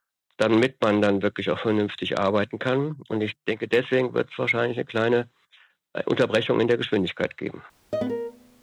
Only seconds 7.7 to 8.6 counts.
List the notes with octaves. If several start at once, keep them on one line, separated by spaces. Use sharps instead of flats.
D#5
B3
A#4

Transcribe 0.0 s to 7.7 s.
damit man dann wirklich auch vernünftig arbeiten kann. Und ich denke, deswegen wird es wahrscheinlich eine kleine äh, Unterbrechung in der Geschwindigkeit geben.